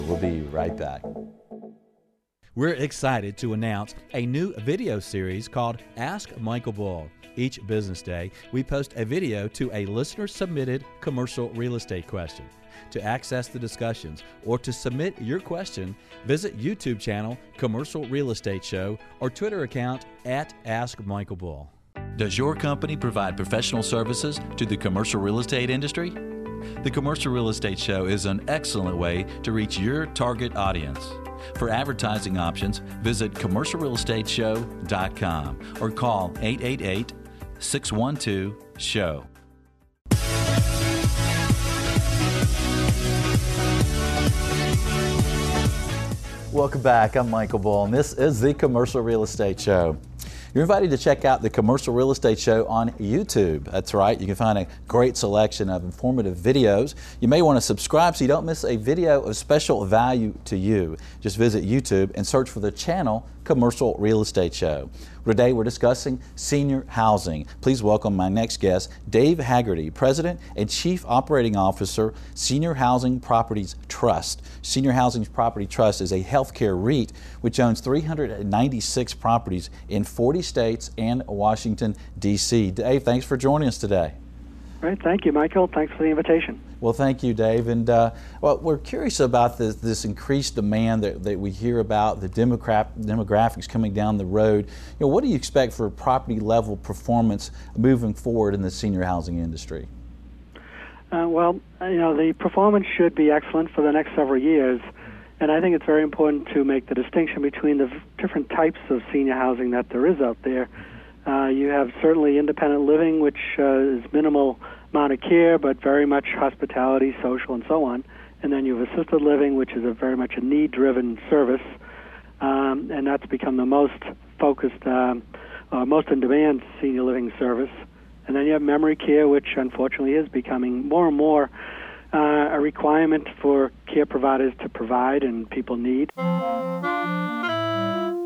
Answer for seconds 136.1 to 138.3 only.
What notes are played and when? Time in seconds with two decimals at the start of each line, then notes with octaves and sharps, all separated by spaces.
136.17 F3 C4
136.39 A#3
136.61 F3
136.83 D4 F4
137.05 F3
137.27 A#3
137.43 F4
137.49 A2 E4
137.71 G3
137.93 F4